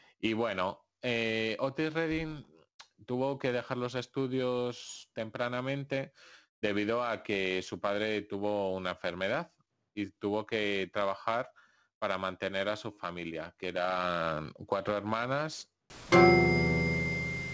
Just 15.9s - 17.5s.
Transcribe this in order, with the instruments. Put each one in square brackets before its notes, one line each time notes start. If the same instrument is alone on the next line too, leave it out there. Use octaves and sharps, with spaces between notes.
[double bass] E2 [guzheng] C3 F#3 [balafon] F4 F#5 [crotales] C7